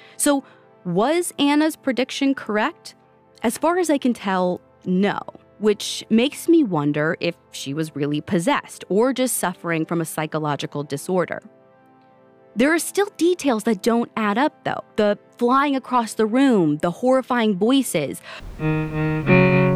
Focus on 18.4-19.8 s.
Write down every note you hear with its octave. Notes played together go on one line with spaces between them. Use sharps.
D#3
D#3
C#3 F#3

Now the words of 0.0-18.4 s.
So, was Anna's prediction correct? As far as I can tell, no, which makes me wonder if she was really possessed or just suffering from a psychological disorder. There are still details that don't add up, though. The flying across the room, the horrifying voices,